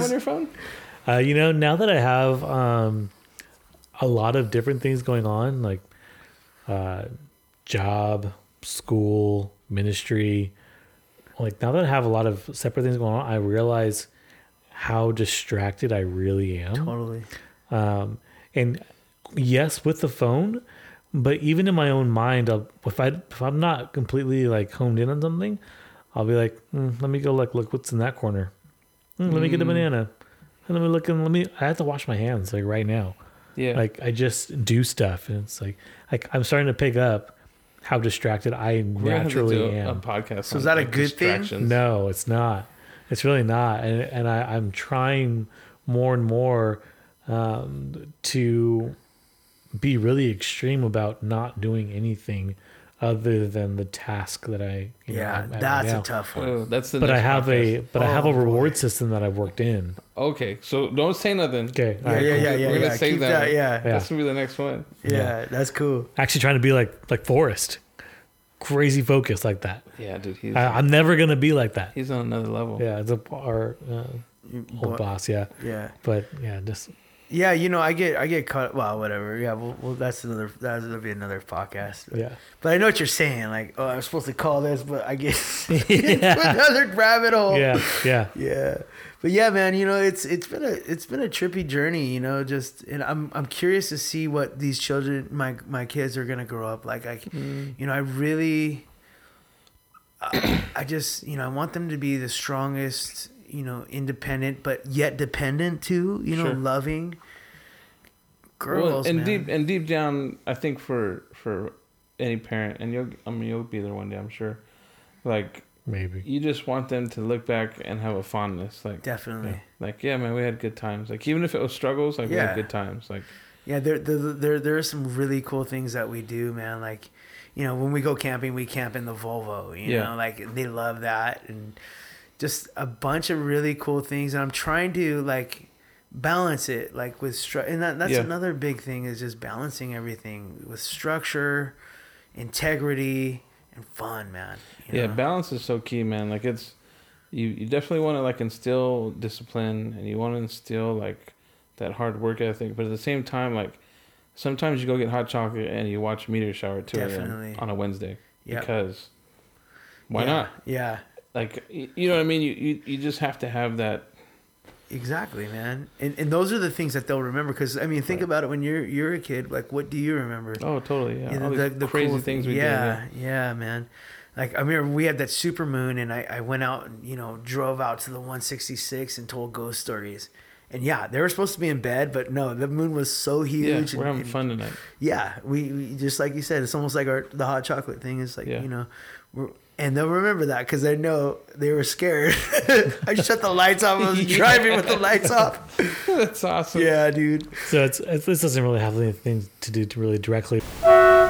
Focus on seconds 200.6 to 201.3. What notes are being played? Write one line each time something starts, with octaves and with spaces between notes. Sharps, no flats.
F#4 E5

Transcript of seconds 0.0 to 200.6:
cheese. your phone? Uh, you know, now that I have um, a lot of different things going on, like uh, job, school, ministry, like now that I have a lot of separate things going on, I realize how distracted I really am. Totally. Um, and yes, with the phone, but even in my own mind, I'll, if I if I'm not completely like honed in on something, I'll be like, "Hmm, let me go like look what's in that corner. Hmm, let me get a Mm. banana. And let me look and let me. I have to wash my hands like right now. Yeah. Like I just do stuff, and it's like like I'm starting to pick up how distracted I We're gonna have to naturally do a, a am. podcast. So on, is that a good thing? No, it's not. It's really not. And and I, I'm trying more and more um, to be really extreme about not doing anything other than the task that I you know, Yeah, I'm at that's right now. a tough one. Oh, that's the. But I next have a podcast. but I have a Oh, boy. reward system that I've worked in. Okay, so don't say nothing. Okay, all Yeah, right, yeah, cool. yeah, yeah, We're gonna yeah. save that that. Yeah. Yeah. That's gonna be the next one. yeah, That's cool. Actually, trying to be like like Forrest, crazy focus like that. Yeah, dude. He's I, I'm never gonna be like that. he's on another level. Yeah, it's a our uh, old But- boss. Yeah, Yeah. but yeah, just Yeah, you know, I get I get caught. Well, whatever. Yeah, well, well that's another. That's gonna be another podcast. yeah. But I know what you're saying. Like, oh, I'm supposed to call this, but I guess Yeah. another rabbit hole. Yeah, yeah. Yeah. But yeah, man, you know, it's it's been a it's been a trippy journey, you know, just and I'm I'm curious to see what these children my my kids are gonna grow up like. I Mm. you know, I really I, I just you know, I want them to be the strongest, you know, independent but yet dependent too, you know, Sure. loving Well, girls. and man. deep and deep down, I think for for any parent, and you'll I mean you'll be there one day, I'm sure. Like Maybe. you just want them to look back and have a fondness, like Definitely. like yeah, man, we had good times. Like even if it was struggles, like we had good times. Like Yeah, there, there, there, there are some really cool things that we do, man. Like, you know, when we go camping, we camp in the Volvo. You Yeah. know, like they love that, and just a bunch of really cool things. And I'm trying to like balance it, like with stru- and that, that's Yeah. another big thing is just balancing everything with structure, integrity, and fun, man. you yeah, know? balance is so key, man. Like it's you you definitely want to like instill discipline and you want to instill like that hard work ethic, but at the same time, like sometimes you go get hot chocolate and you watch meteor shower at two Definitely. a.m. on a Wednesday Yep. because why Yeah, not? Yeah. Like you know what I mean? You, you you just have to have that. Exactly, man. And and those are the things that they'll remember. Because I mean, think Right. about it. When you're you're a kid, like what do you remember? Oh, totally. Yeah, Yeah, all the, the crazy cool things we yeah, did. Yeah, man. Like I remember we had that super moon, and I, I went out and you know drove out to the 166 and told ghost stories. And yeah, they were supposed to be in bed, but no, the moon was so huge. Yeah, we're and- having and- fun tonight. Yeah, we, we just like you said, it's almost like our the hot chocolate thing. Is like Yeah. you know, we're, and they'll remember that because they know they were scared. I shut the lights off. I was Yeah. driving with the lights off. That's awesome. Yeah, dude. So it's, it's this doesn't really have anything to do to really directly